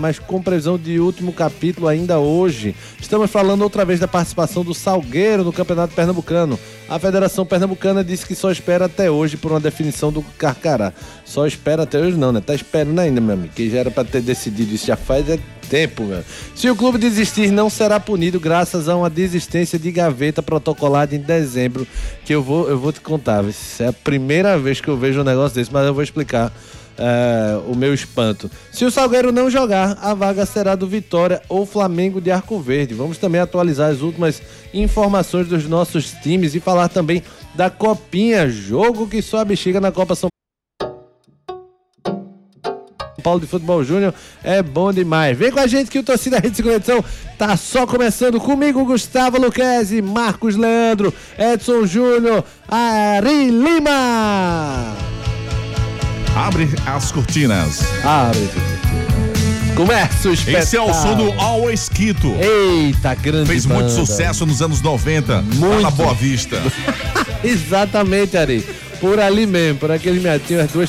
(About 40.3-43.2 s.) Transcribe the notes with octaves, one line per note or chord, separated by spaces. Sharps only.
B2 D#3 C#4 D4 G#4 A5
F#4
C#3 F3 G3 A#3 C#4 D4
B3 C#4 G4 A4 F5
C#5 D#5 G5 G#5 A#5 D6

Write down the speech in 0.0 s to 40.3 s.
mas com previsão de último capítulo ainda hoje. Estamos falando outra vez da participação do Salgueiro no Campeonato Pernambucano. A Federação Pernambucana disse que só espera até hoje por uma definição do Carcará. Só espera até hoje não, né? Tá esperando ainda, meu amigo. Que já era pra ter decidido isso já faz é tempo, meu. Se o clube desistir, não será punido graças a uma desistência de gaveta protocolada em dezembro, que eu vou, eu vou te contar. É a primeira vez que eu vejo um negócio desse, mas eu vou explicar é, o meu espanto. Se o Salgueiro não jogar, a vaga será do Vitória ou Flamengo de Arco Verde. Vamos também atualizar as últimas informações dos nossos times e falar também da Copinha, jogo que só a bexiga na Copa São